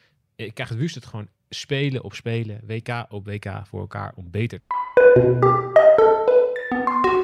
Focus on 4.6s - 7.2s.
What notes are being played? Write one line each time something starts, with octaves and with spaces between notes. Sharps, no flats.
B5
B4
B2
G4
D#5
A4
B4
A6
B3
C6
F#4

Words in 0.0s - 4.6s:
Ik krijg het het gewoon spelen op spelen, WK op WK voor elkaar om beter